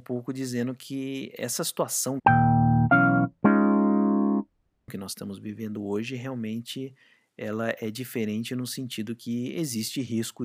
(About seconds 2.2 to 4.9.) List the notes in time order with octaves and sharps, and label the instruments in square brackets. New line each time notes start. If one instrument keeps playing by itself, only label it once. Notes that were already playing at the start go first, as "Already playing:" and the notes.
[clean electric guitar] D#2 A#2 G5
B1 E3 C#4 F5
G#3 C#4 D#4 F4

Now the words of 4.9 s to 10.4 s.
que nós estamos vivendo hoje realmente ela é diferente no sentido que existe risco